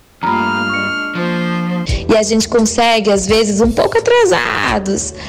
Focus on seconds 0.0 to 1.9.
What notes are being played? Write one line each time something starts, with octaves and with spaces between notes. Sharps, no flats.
E2 G2 A3 A#3 F4 A#5 B5 F6
G#3 D4 C#6 C#7
F3 A#3 D4 C5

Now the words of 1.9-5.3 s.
E a gente consegue, às vezes, um pouco atrasados,